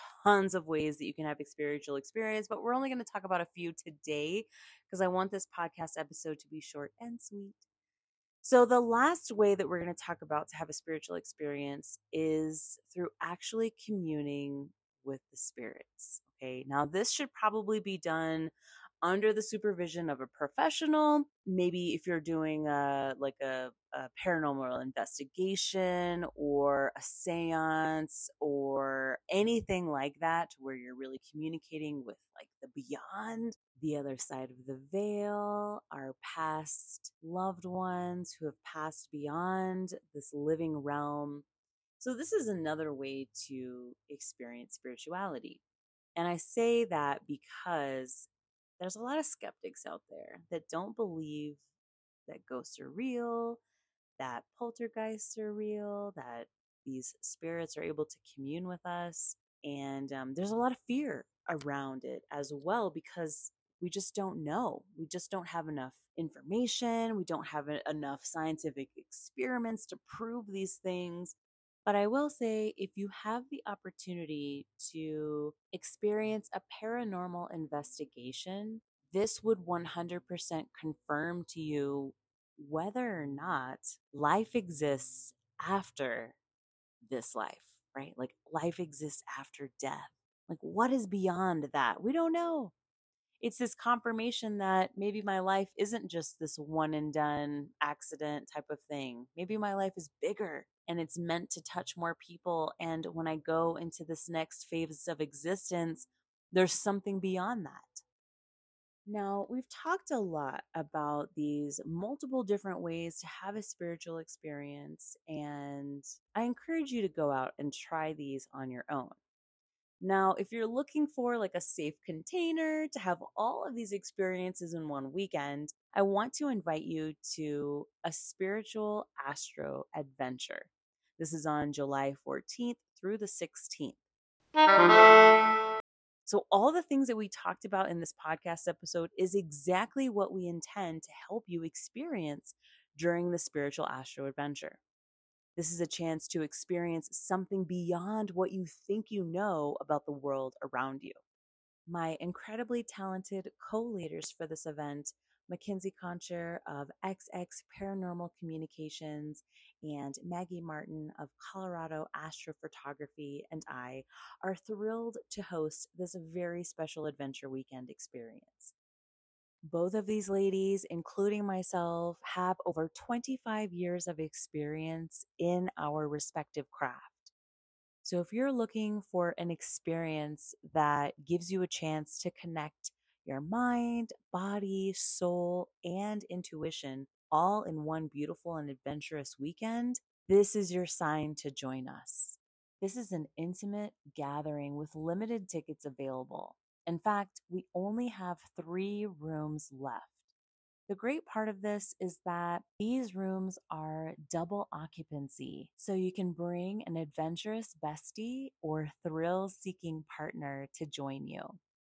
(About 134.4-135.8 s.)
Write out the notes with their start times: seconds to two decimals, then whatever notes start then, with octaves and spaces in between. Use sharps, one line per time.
134.57 D#4
134.67 G3
134.78 F3
134.88 A3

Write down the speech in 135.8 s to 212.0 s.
So, all the things that we talked about in this podcast episode is exactly what we intend to help you experience during the Spiritual Astro Adventure. This is a chance to experience something beyond what you think you know about the world around you. My incredibly talented co leaders for this event Mackenzie Concher of XX Paranormal Communications and Maggie Martin of Colorado Astrophotography and I are thrilled to host this very special adventure weekend experience. Both of these ladies, including myself, have over 25 years of experience in our respective craft. So if you're looking for an experience that gives you a chance to connect your mind, body, soul, and intuition all in one beautiful and adventurous weekend, this is your sign to join us. This is an intimate gathering with limited tickets available. In fact, we only have three rooms left. The great part of this is that these rooms are double occupancy, so you can bring an adventurous bestie or thrill seeking partner to join you.